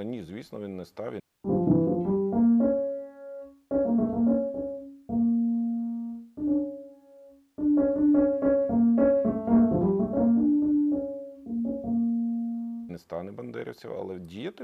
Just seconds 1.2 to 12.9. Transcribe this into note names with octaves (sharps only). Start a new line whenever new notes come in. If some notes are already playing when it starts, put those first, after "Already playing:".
G3
F3
E3
F3
G3
A#3
C#4
C#4
A#3
A3
A#3
C#4
C#4
A#3
D4
C#4
D4
C#4
D4
C#4
C#4
A#3
C#4
A3
A#3
A3
F3
G3
A3
C#4
A#3
D4
D4
C#4
A#3
C#4
A#3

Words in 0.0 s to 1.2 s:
Ні, звісно, він не став і